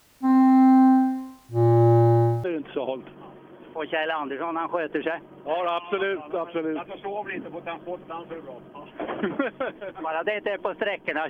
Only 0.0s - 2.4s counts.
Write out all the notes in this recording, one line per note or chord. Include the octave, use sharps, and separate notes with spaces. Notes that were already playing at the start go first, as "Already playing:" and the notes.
C4
A#2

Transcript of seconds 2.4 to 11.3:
är det inte så halt. Och Kjell Andersson, han sköter sig. Ja, absolut, absolut. Jag sov lite på transportplan så är det bra. Bara det inte är på sträckorna,